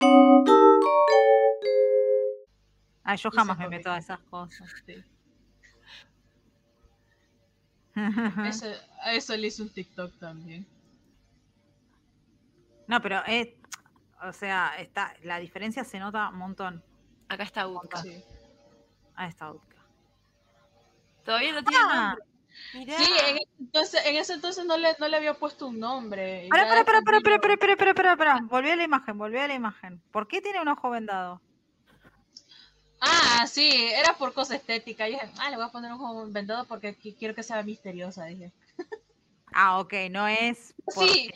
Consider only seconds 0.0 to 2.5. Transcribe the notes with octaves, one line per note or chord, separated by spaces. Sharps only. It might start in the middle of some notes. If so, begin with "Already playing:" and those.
C4 D4 C#5 F#5 D#6
D#4 G4 A#4 A5 E6
D5 A#5 C#6
A4 C#5 G5
G#4 C5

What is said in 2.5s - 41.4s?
Ay, yo jamás me meto a esas cosas. eso, a eso le hice un TikTok también. No, pero es, o sea, está, la diferencia se nota un montón. Acá está Utka. Sí. Ahí está Utka. Todavía no tiene ah, nombre. Sí, en, entonces, en ese entonces no le, no le había puesto un nombre. Para, para, para, para, Volví a la imagen, volví a la imagen. ¿Por qué tiene un ojo vendado? Ah, sí, era por cosa estética. Yo dije, ah, le voy a poner un ojo vendado porque quiero que sea misteriosa, dije. Ah, ok, no es por sí.